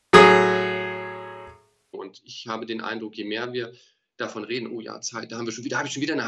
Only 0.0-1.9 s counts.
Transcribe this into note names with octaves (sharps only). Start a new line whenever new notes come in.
A2 F#3 G#4 D#6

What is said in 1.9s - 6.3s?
Und ich habe den Eindruck, je mehr wir davon reden, oh ja, Zeit, da haben wir schon wieder, habe ich schon wieder eine